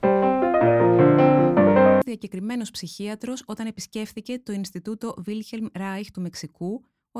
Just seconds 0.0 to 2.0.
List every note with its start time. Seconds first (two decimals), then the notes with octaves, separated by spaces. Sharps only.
0.03 G3 C5
0.22 C4
0.42 F4
0.54 D#5
0.61 A#2
0.67 D5
0.80 F3 A#4
0.99 D3 C5
1.18 C4
1.38 F3
1.57 G2 D5
1.67 A#4
1.76 C4 C5
1.86 D#5